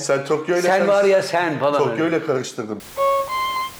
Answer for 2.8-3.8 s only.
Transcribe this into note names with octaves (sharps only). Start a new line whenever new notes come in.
C#5
C6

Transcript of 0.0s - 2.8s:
Sen Tokyo ile Sen var ya sen falan. Tokyo ile karıştırdım.